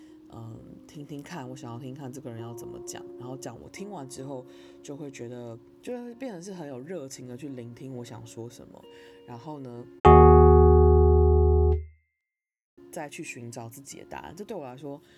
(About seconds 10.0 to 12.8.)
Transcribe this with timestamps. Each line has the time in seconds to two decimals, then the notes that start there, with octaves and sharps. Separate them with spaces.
10.05 D#2 F#4 G#4